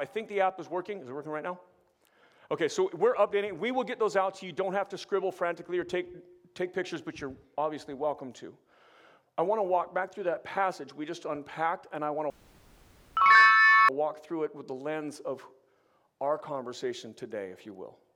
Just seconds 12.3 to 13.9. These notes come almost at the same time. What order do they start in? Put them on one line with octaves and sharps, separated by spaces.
E6 C#6 C#7 A6 G6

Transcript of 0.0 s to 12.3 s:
I think the app is working. Is it working right now? Okay, so we're updating. We will get those out to you. Don't have to scribble frantically or take, take pictures, but you're obviously welcome to. I want to walk back through that passage we just unpacked, and I want to